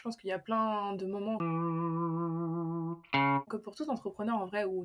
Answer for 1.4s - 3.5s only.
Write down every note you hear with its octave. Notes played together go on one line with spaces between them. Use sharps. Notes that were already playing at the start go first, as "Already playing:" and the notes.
Already playing: E3
C#3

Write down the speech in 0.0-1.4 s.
pense qu'il y a plein de moments,